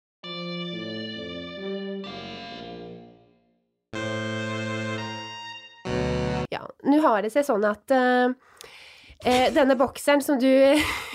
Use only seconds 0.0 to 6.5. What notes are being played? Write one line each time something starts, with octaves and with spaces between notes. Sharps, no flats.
F3 D5
A2
F2
G3
F#1 G4 F5
A#1
A2 C5
A#5
D2 B2 F#3